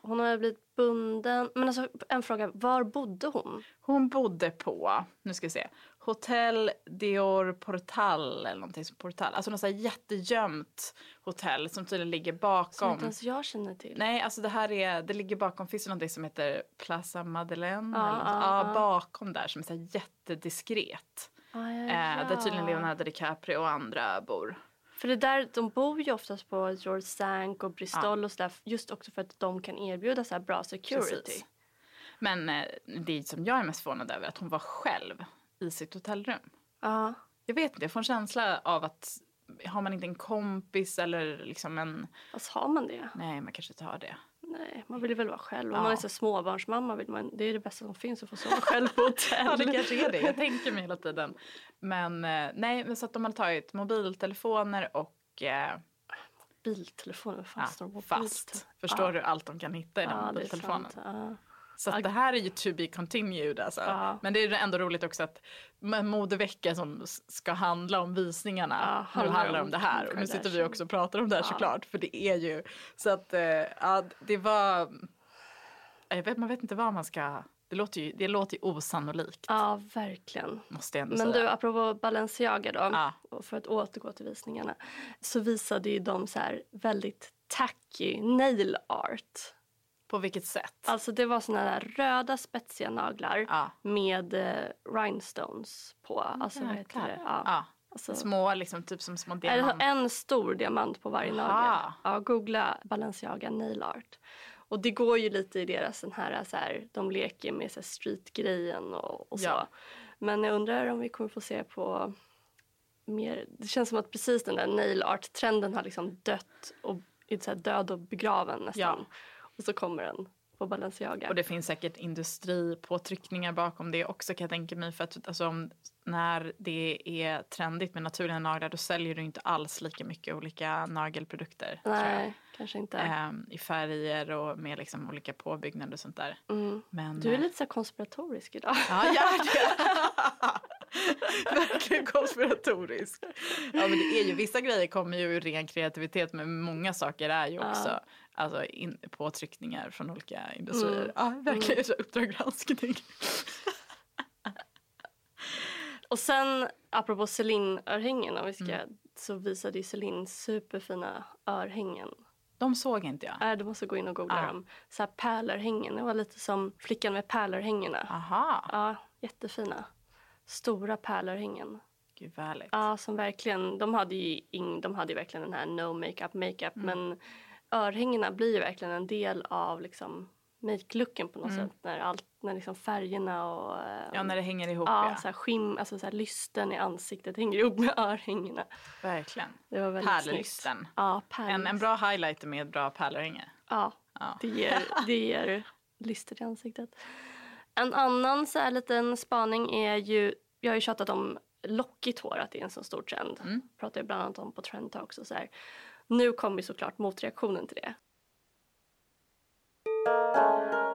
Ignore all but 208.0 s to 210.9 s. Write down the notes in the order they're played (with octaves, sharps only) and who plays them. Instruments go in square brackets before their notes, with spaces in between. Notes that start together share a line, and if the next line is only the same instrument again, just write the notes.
[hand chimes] A4
[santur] A#3 [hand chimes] D#5
[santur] G#3 A3 C#4
A#4